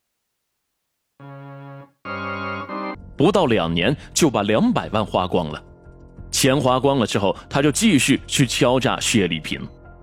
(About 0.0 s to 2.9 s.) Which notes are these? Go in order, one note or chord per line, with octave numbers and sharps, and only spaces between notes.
C#3
G2 C#4 C5 D#5 C#6 F6
G3 C4 D4 D#4 C6